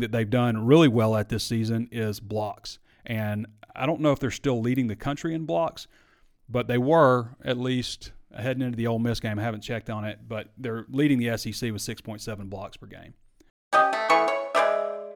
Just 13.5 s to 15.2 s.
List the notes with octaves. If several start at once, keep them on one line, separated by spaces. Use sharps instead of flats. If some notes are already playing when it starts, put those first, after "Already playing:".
C#4 G4 D#5
A3
E3 A3 B3 C#6
C#5
G#3 C5 D5 E5